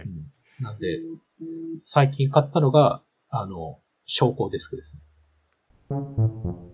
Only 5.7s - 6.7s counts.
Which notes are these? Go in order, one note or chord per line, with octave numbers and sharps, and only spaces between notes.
C#3
A2
F2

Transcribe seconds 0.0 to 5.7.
うんなんで、最近買ったのが、あの、昇降デスクですね。